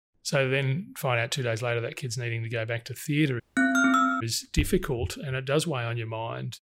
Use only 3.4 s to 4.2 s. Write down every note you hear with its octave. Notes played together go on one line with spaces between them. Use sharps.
C4 F#6
F6
C4
E6